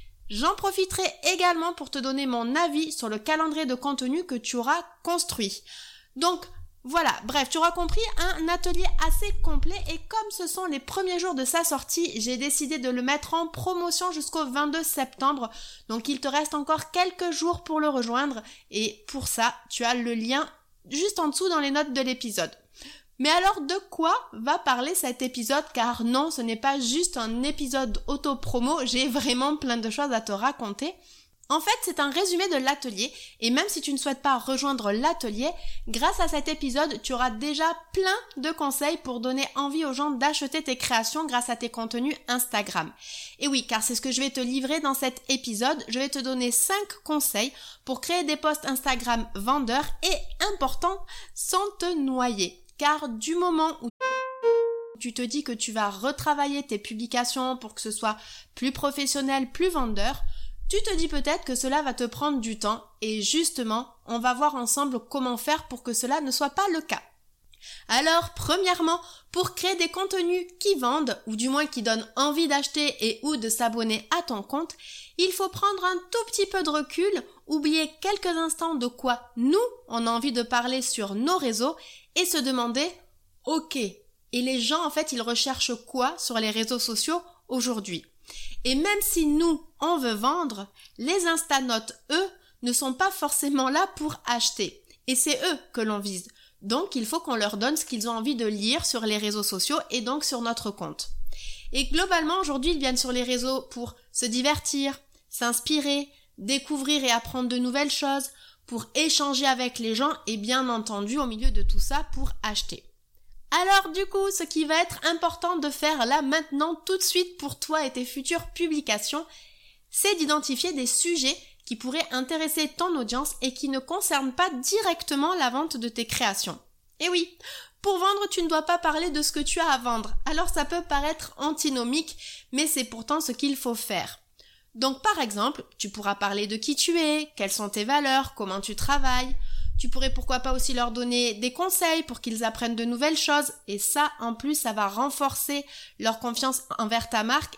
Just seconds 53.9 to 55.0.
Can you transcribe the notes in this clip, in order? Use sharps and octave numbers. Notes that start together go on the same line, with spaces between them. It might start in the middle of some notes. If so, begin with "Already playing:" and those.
C5
A#4